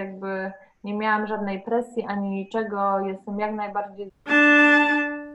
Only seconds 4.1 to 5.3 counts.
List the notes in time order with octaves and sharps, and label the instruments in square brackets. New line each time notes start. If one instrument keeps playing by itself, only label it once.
[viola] D4 A5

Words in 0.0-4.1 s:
jakby nie miałam żadnej presji ani niczego. Jestem jak najbardziej